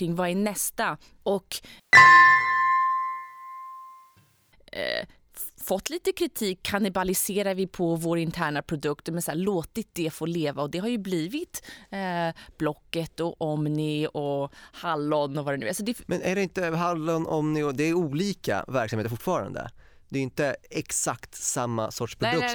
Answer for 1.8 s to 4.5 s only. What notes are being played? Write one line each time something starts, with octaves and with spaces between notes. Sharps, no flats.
C6 A6 B6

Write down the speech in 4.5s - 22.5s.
eh, fått lite kritik, kannibaliserar vi på vår interna produkt, men så här, låtit det få leva och det har ju blivit eh, Blocket och Omni och Hallon och vad det nu är. Det... Men är det inte Hallon, Omni och det är olika verksamheter fortfarande? Det är inte exakt samma sorts produkt nej, nej,